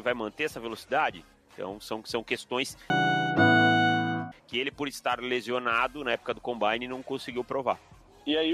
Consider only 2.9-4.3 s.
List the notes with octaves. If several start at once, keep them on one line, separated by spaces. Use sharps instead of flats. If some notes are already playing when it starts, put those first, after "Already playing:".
Already playing: C#2 C#3 E3 G3 D4 F#5
A1 A2 E3 B3 F#5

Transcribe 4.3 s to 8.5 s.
que ele, por estar lesionado na época do combine, não conseguiu provar. E aí